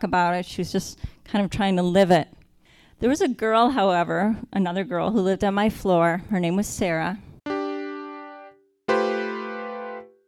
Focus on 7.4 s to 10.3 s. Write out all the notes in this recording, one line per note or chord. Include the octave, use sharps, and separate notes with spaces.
D4 G4
A3 F4 G4 B4 C5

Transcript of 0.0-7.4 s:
about it. She was just kind of trying to live it. There was a girl, however, another girl who lived on my floor. Her name was Sarah,